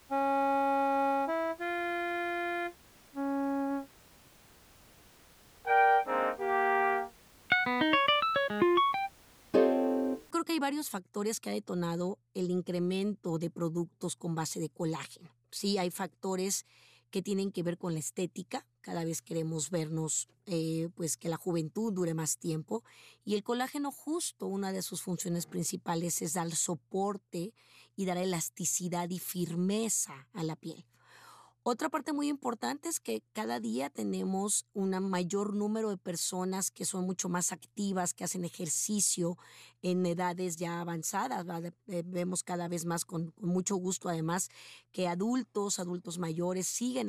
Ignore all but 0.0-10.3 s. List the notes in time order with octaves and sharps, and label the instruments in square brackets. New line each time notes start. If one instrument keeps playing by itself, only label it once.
[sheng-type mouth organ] C#4
E4
F4
[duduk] C#4
[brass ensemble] A#4 D5 G5
G#3 A#3 C4 D4 D#4
A#3 G4
[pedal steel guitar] F#5
B3
D#4
C#5
D5
E6
C#5
G#3
F4
C#6
G5
[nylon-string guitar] C4 D#4 F4 G4 A4 C#5